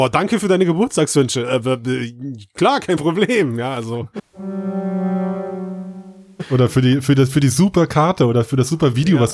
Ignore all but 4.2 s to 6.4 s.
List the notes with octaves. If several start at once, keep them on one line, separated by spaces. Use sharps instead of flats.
F#3 G3